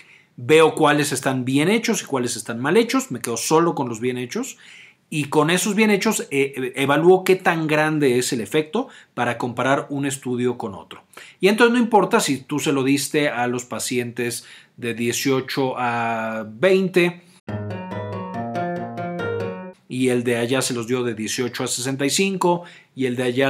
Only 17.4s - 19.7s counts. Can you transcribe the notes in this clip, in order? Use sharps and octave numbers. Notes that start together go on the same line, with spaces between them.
G#2
F#3
G#2 B4
F#3
A#2
F3
A#2
F3
G#2 A#4
F#3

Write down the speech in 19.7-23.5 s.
y el de allá se los dio de 18 a 65 y el de allá